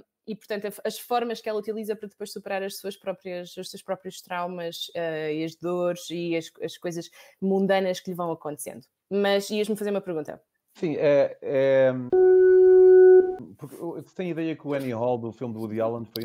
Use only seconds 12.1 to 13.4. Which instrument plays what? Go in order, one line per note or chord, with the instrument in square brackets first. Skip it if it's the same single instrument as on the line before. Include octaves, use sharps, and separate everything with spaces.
[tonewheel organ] F#4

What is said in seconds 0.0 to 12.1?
e portanto as formas que ela utiliza para depois superar as suas próprias, os seus próprios traumas e as dores e as, as coisas mundanas que lhe vão acontecendo. Mas ias-me fazer uma pergunta. Sim, é, é,